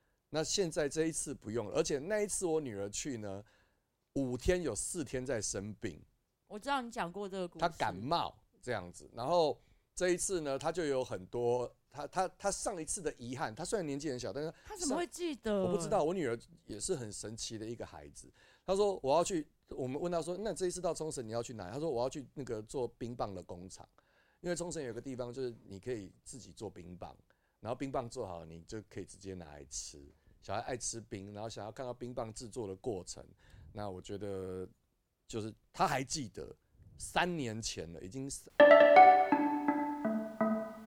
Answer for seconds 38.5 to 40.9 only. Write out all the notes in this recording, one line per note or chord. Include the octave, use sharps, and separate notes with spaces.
D4 D5
E5
D5
G4 F#5
D4
D4
A3
A3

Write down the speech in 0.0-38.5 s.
那现在这一次不用了，而且那一次我女儿去呢，五天有四天在生病。我知道你讲过这个故事，她感冒这样子，然后这一次呢，她就有很多。她她她上一次的遗憾，她虽然年纪很小，但是她怎么会记得？我不知道，我女儿也是很神奇的一个孩子。她说我要去，我们问他说，那这一次到冲绳你要去哪？他说我要去那个做冰棒的工厂，因为冲绳有个地方就是你可以自己做冰棒，然后冰棒做好你就可以直接拿来吃。小孩爱吃冰，然后想要看到冰棒制作的过程，那我觉得就是他还记得。三年前了，已经